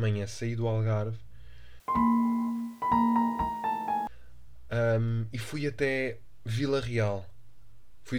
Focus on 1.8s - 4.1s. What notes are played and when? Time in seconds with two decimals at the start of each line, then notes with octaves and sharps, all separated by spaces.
1.88 C6
1.95 A#3 B5
2.82 B5
2.91 A#3 A#5
3.16 A#5
3.39 A3 A#5
3.64 A5
3.88 G#5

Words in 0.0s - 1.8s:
manhã. Saí do Algarve.